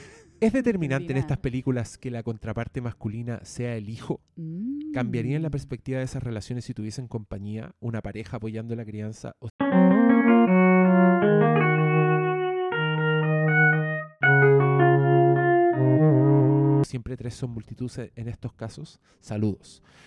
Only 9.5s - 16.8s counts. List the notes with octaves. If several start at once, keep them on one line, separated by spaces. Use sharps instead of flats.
C#4
F#3 C4
C4
A#3
C#4
A#3
F4
F#3 F#4
F4
D#3 G#3
A#3
G#4
F#4
F#4
D#3 A#4
A#4
D#5
F#5
D#5
C#3 F#5
G#4
F#4
F4
F4
F4
C3 D#4
D#3
C3
C#3
C3
C#3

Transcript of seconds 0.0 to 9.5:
¿Es determinante en estas películas que la contraparte masculina sea el hijo? Mm. ¿Cambiarían la perspectiva de esas relaciones si tuviesen compañía, una pareja apoyando la crianza o